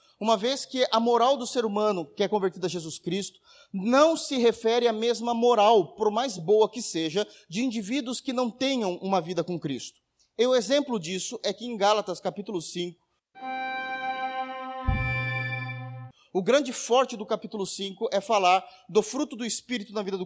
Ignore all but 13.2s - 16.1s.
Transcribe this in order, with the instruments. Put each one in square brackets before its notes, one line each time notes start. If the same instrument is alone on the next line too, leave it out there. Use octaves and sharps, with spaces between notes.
[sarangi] C4 [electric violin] G5
[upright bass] B2 [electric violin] A6 D7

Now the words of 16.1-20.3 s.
o grande forte do capítulo 5 é falar do fruto do Espírito na vida do